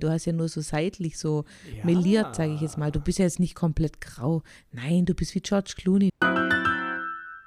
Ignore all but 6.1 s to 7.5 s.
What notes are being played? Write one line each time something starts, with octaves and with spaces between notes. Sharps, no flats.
F#3 C4 E4 D#6 F#6
E6 G6
F#6 A6
E6 G6